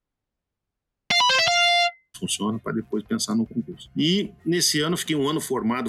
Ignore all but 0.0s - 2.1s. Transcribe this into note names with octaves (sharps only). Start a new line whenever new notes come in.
F5
B5
C5
E5
F5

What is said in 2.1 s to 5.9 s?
funcionam para depois pensar no concurso. E nesse ano fiquei um ano formado